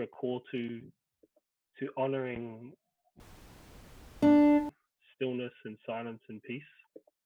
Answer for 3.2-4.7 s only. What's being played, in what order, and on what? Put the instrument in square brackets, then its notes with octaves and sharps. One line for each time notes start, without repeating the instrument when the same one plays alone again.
[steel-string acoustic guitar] D4